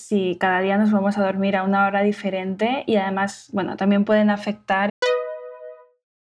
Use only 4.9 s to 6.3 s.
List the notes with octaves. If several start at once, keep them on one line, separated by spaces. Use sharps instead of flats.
B4 D#5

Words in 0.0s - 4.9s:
si cada día nos vamos a dormir a una hora diferente y además, bueno, también pueden afectar